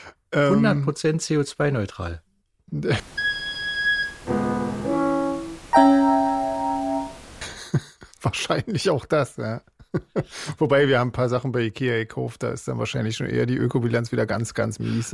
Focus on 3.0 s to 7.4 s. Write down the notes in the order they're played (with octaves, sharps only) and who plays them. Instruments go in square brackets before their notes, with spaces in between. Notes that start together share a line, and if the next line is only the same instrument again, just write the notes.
[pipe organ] G#6
[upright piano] D#1 C#2 G#3 [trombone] B3
[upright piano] E3 E4 [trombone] C#4
[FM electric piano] C#4 E5 G5 A#5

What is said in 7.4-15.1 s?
wahrscheinlich auch das, ja. Wobei wir haben ein paar Sachen bei Ikea gekauft, da ist dann wahrscheinlich schon eher die Ökobilanz wieder ganz, ganz mies.